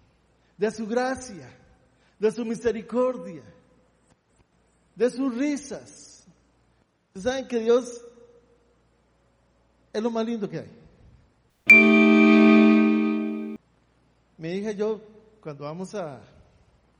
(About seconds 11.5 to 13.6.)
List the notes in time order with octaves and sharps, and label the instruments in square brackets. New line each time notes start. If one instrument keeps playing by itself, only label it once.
[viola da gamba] A3 D#4 G4 [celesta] D7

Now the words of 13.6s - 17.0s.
Mi hija y yo, cuando vamos a,